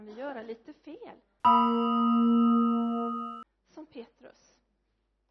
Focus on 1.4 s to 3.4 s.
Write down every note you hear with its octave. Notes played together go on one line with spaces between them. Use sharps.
A#3 B5 D#6 E6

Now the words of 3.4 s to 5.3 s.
som Petrus.